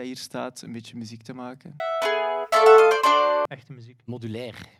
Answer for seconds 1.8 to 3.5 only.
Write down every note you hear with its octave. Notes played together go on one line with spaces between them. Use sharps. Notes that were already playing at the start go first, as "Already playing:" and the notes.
Already playing: E5 F#5
B3 E4 G#4
A3 D4 F4 A4 D5 E5
E5 F#5
D#5 F5
C5 D5
D4 F#4 A4 C5 D5